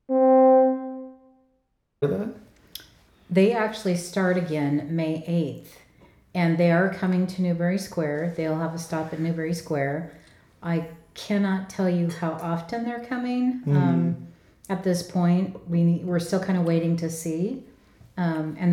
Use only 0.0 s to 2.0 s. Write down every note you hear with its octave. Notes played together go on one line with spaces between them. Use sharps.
C4